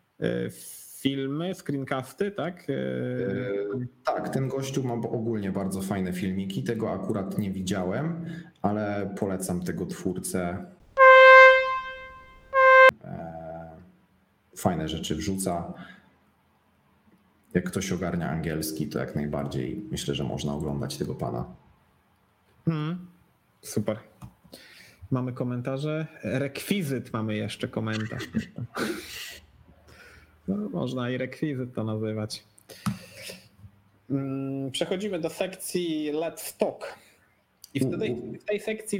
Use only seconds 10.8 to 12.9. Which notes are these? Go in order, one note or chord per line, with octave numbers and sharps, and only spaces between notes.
C5
C5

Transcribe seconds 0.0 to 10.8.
filmy, screencasty, tak? E, tak, ten gościu ma ogólnie bardzo fajne filmiki. Tego akurat nie widziałem, ale polecam tego twórcę.